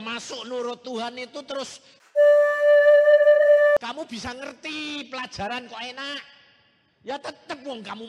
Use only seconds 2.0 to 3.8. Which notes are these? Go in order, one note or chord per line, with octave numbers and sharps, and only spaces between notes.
D5
D#5
D5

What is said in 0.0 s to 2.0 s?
masuk nurut Tuhan itu terus